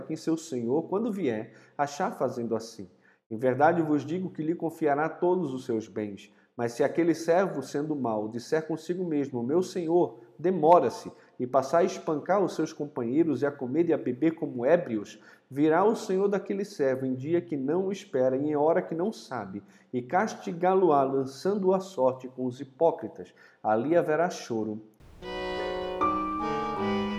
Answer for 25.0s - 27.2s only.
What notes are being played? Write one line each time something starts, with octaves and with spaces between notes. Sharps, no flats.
F#3 D#4 B4
G#4 C5 A6
G3 D#4 D6
D3 A3 D#4 A#4 G#5
G#2 G#3 G4 B4 A#5 B5 D6